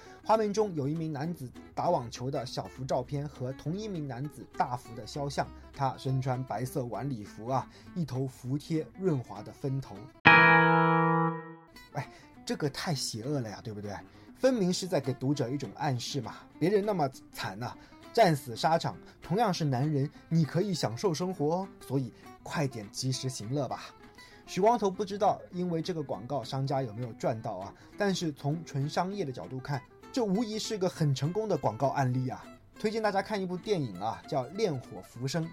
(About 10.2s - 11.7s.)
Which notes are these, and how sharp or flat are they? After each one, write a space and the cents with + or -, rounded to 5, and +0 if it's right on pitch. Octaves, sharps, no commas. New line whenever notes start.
E3 +0 A#4 +5 G#5 +0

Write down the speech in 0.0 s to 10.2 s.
画面中有一名男子打网球的小幅照片和同一名男子大幅的肖像，他身穿白色晚礼服啊，一头服帖润滑的分头，